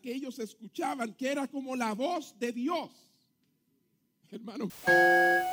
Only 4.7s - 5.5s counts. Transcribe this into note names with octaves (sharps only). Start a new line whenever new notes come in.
F3 F#5 G#6